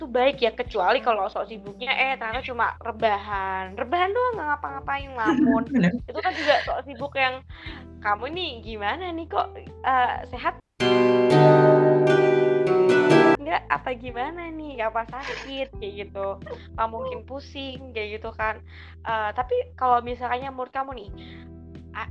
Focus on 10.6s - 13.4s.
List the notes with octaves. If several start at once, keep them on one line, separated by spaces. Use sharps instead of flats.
B2 G3 B5 C6
D3 G3 D#4
G4 B4
F#3
D4 B4 E5 B5
A#3 E4 G4 E5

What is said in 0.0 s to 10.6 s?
baik ya. Kecuali kalau sok sibuknya eh ternyata cuma rebahan, rebahan doang nggak ngapa-ngapain lamun. itu kan juga sok sibuk yang kamu nih gimana nih? Kok uh, sehat